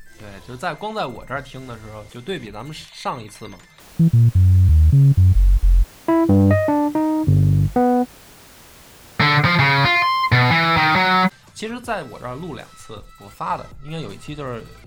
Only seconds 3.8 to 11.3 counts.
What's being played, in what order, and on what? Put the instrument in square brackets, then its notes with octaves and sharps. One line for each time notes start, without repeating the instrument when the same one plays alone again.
[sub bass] E3
A#2
F#2
D#2
C#3
F#2
F#1
F1
[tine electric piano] E4
G2
D#5
D4
D#4
G1
B3
[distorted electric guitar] D3
F3
C#3
F4
C6
B2
E3
D#3
F#3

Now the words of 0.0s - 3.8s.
对，就是在光在我这儿听的时候，就对比咱们上一次嘛。